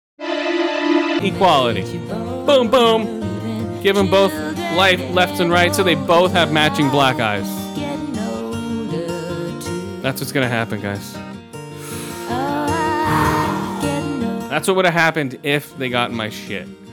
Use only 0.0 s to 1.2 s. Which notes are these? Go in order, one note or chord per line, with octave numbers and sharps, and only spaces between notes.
D4 E4 F4 D#5 A5 B5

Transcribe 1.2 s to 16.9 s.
Equality. Boom, boom. Give them both life left and right so they both have matching black eyes. That's what's gonna happen, guys. That's what would have happened if they got in my shit.